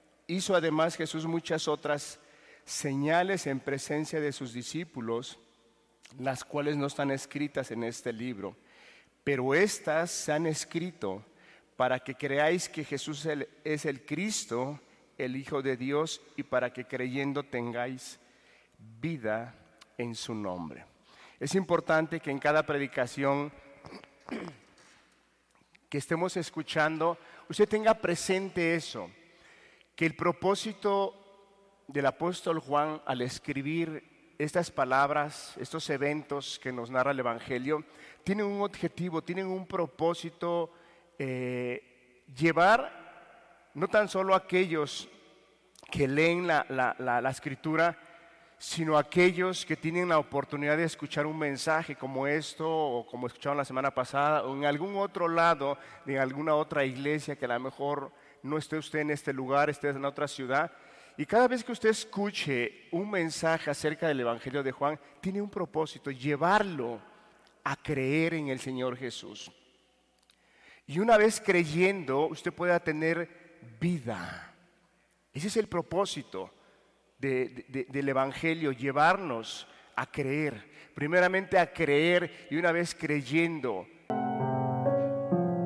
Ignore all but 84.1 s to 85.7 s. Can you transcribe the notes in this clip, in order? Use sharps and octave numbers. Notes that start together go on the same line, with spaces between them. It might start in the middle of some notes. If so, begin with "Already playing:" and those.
Already playing: C3 A3 C4 E5 F#5
C3
C#4
F3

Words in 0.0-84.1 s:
hizo además Jesús muchas otras señales en presencia de sus discípulos, las cuales no están escritas en este libro, pero estas se han escrito para que creáis que Jesús es el Cristo, el Hijo de Dios, y para que creyendo tengáis vida en su nombre. Es importante que en cada predicación que estemos escuchando, usted tenga presente eso, que el propósito del apóstol Juan al escribir estas palabras, estos eventos que nos narra el Evangelio, tienen un objetivo, tienen un propósito, eh, llevar no tan solo a aquellos que leen la, la escritura, sino aquellos que tienen la oportunidad de escuchar un mensaje como esto, o como escucharon la semana pasada, o en algún otro lado, en alguna otra iglesia que a lo mejor no esté usted en este lugar, esté en otra ciudad. Y cada vez que usted escuche un mensaje acerca del Evangelio de Juan, tiene un propósito, llevarlo a creer en el Señor Jesús. Y una vez creyendo, usted pueda tener vida. Ese es el propósito del Evangelio, llevarnos a creer, primeramente a creer y una vez creyendo,